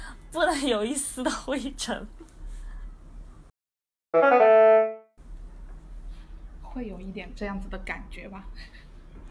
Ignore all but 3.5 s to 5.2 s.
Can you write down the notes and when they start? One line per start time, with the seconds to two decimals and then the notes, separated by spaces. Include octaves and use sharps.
4.14 E3
4.22 C#4
4.31 B3
4.40 A3